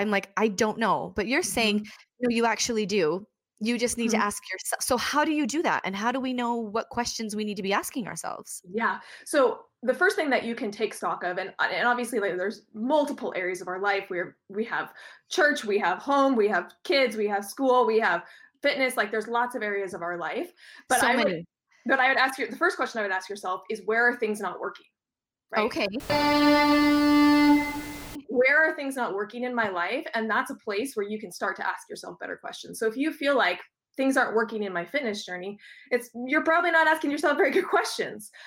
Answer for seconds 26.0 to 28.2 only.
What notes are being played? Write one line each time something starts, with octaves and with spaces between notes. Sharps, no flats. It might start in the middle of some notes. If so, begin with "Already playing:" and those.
D4 D5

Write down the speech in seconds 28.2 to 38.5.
Where are things not working in my life? And that's a place where you can start to ask yourself better questions. So if you feel like things aren't working in my fitness journey it's you're probably not asking yourself very good questions